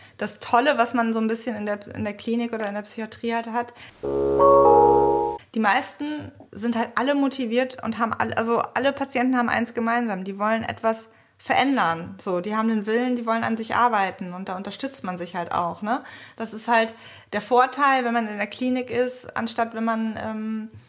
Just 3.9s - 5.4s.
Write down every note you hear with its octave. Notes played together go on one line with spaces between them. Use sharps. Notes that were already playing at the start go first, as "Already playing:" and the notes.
C#2
C#5 A#5 C#6
A#4 G#5 A#5